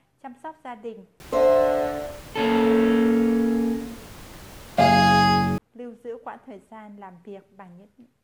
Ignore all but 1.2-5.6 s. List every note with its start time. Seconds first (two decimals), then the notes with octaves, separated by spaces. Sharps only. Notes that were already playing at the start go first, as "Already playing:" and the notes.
1.32 D3 C5 E5
2.36 A#3 C#4 A4
4.78 F#1 G#4 F5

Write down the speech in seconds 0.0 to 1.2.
chăm sóc gia đình,